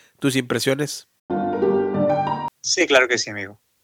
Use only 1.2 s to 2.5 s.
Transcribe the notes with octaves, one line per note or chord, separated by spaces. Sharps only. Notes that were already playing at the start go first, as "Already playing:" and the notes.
G1 F4
A#4
G1 G4
D3 D5
G5
A#5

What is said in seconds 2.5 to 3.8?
Sí, claro que sí, amigo.